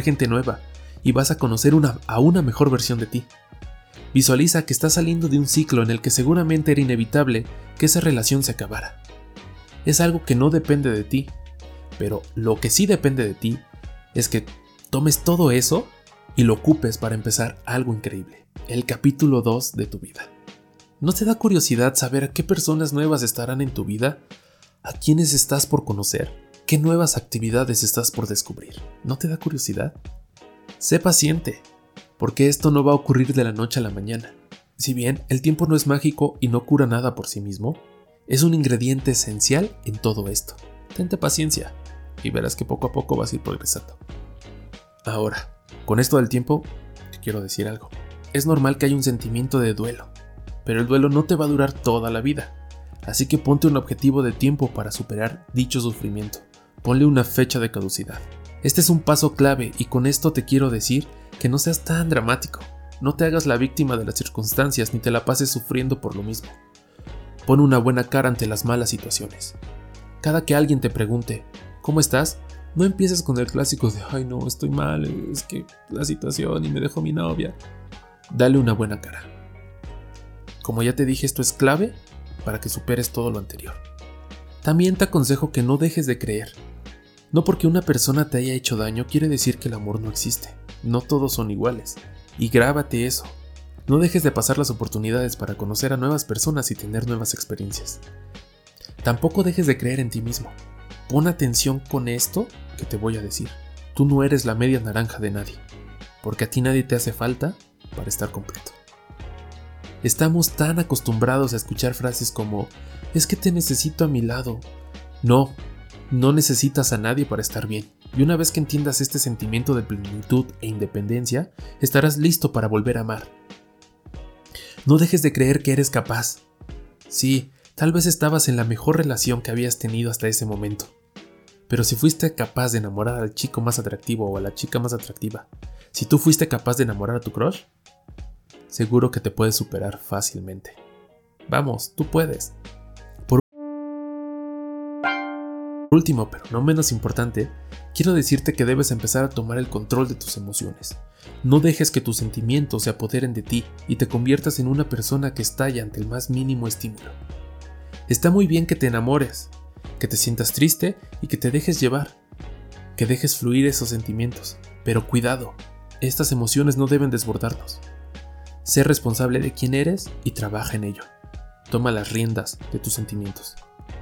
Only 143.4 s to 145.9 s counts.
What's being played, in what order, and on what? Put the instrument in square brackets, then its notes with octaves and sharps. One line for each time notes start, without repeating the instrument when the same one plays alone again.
[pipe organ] D4
[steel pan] F5 G5 C6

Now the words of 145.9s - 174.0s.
último, pero no menos importante, quiero decirte que debes empezar a tomar el control de tus emociones. No dejes que tus sentimientos se apoderen de ti y te conviertas en una persona que estalla ante el más mínimo estímulo. Está muy bien que te enamores, que te sientas triste y que te dejes llevar, que dejes fluir esos sentimientos, pero cuidado, estas emociones no deben desbordarnos. Sé responsable de quién eres y trabaja en ello. Toma las riendas de tus sentimientos.